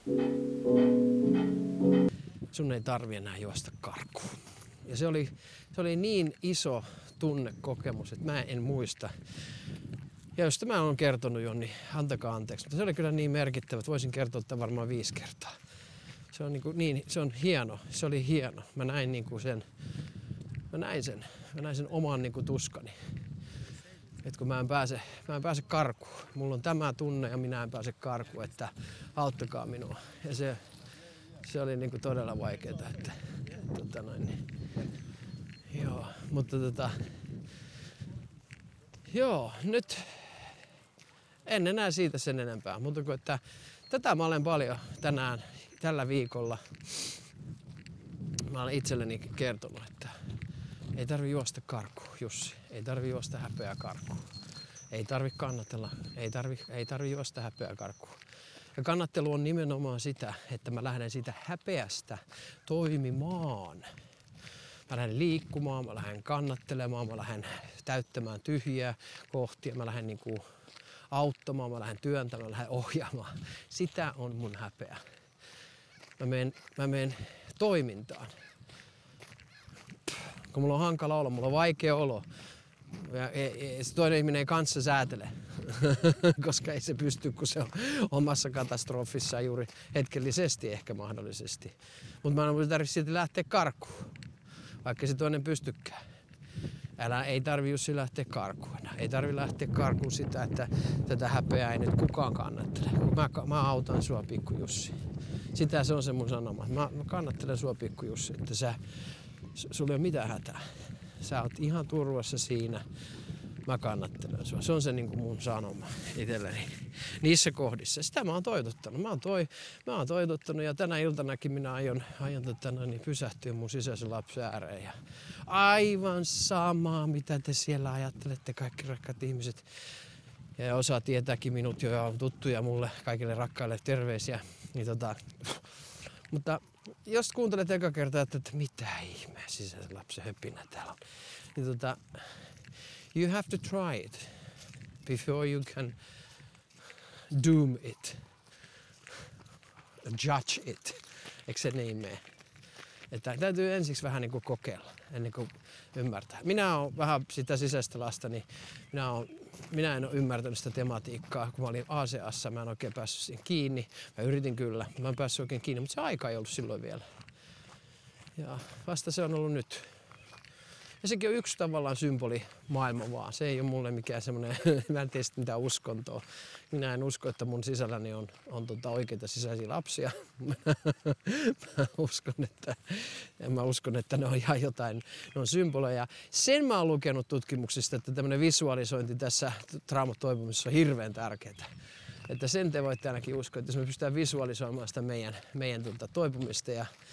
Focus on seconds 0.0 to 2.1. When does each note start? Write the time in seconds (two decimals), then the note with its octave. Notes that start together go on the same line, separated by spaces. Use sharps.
0.06 C#3 G#3 B3 F#4
0.64 B2 G#3 C#4 F#4 B4
1.22 C#3 F#3 A3
1.80 C#3 F#3 B3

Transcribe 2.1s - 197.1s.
sun ei tarvi enää juosta karkuun. Ja se oli, se oli niin iso tunnekokemus, että mä en muista. Ja jos tämä on kertonut jo, niin antakaa anteeksi. Mutta se oli kyllä niin merkittävä, että voisin kertoa tämän varmaan viisi kertaa. Se on, niin, kuin, niin se on hieno, se oli hieno. Mä näin niin kuin sen, mä näin sen, mä näin sen oman niin kuin tuskani. Että kun mä en, pääse, mä en pääse karkuun, mulla on tämä tunne ja minä en pääse karkuun, että auttakaa minua. Ja se, se oli niin kuin todella vaikeaa, että, tota noin, niin, joo, mutta tota, joo, nyt en enää siitä sen enempää, mutta kun että tätä mä olen paljon tänään, tällä viikolla, mä olen itselleni kertonut, että ei tarvi juosta karkuun, Jussi. Ei tarvi juosta häpeää karkuun. Ei tarvi kannatella, ei tarvi, ei tarvi juosta häpeää karkuun. Ja kannattelu on nimenomaan sitä, että mä lähden siitä häpeästä toimimaan. Mä lähden liikkumaan, mä lähden kannattelemaan, mä lähden täyttämään tyhjiä kohtia, mä lähden niin kuin auttamaan, mä lähden työntämään, mä lähden ohjaamaan. Sitä on mun häpeä. Mä menen, mä toimintaan. Kun mulla on hankala olo, mulla on vaikea olo, ja e, e, se toinen ihminen ei kanssa säätele, koska ei se pysty, kun se on omassa katastrofissa juuri hetkellisesti ehkä mahdollisesti. Mutta mä en tarvitse silti lähteä karkuun, vaikka se toinen pystykään. Älä, ei tarvi Jussi lähteä karkuun. Ei tarvi lähteä karkuun sitä, että tätä häpeää ei nyt kukaan kannattele. Mä, mä autan sua, pikku Jussi. Sitä se on se mun sanoma. Mä, mä kannattelen sua, pikku Jussi, että sä, sulla ei ole mitään hätää. Sä oot ihan turvassa siinä. Mä kannattelen sua. Se on se niin kuin mun sanoma itselleni niissä kohdissa. Sitä mä oon toitottanut. Mä oon, toi, mä oon toitottanut ja tänä iltanakin minä aion, aion tota, niin pysähtyä mun sisäisen lapsen ääreen. Ja aivan samaa, mitä te siellä ajattelette, kaikki rakkaat ihmiset. Ja osa tietääkin minut jo ja on tuttuja mulle, kaikille rakkaille terveisiä. Niin tota, mutta jos kuuntelet eka kertaa, että, että mitä ihmeä sisäisen lapsen höpinä täällä on, niin tota, you have to try it before you can doom it, judge it. Eikö se niin mene? Että täytyy ensiksi vähän niin kuin kokeilla ennen kuin ymmärtää. Minä olen vähän sitä sisäistä lasta, niin minä, olen, minä en ole ymmärtänyt sitä tematiikkaa. Kun mä olin ACassa, mä en oikein päässyt siihen kiinni. Mä yritin kyllä, mä en päässyt oikein kiinni, mutta se aika ei ollut silloin vielä. Ja vasta se on ollut nyt. Ja sekin on yksi tavallaan symboli maailma vaan. Se ei ole mulle mikään semmoinen, mä en tiedä mitään uskontoa. Minä en usko, että mun sisälläni on, on tota oikeita sisäisiä lapsia. mä uskon, että, mä uskon, että ne on ihan jotain, ne on symboleja. Sen mä oon lukenut tutkimuksista, että tämmöinen visualisointi tässä traumatoipumisessa on hirveän tärkeää. Että sen te voitte ainakin uskoa, että jos me pystytään visualisoimaan sitä meidän, meidän tuota, toipumista ja